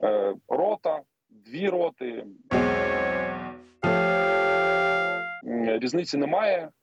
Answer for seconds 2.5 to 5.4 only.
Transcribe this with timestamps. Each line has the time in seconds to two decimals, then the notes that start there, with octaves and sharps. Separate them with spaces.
2.51 B1 E2 G#3 C4 C#5
3.84 F3 A3 G4 C#5 F5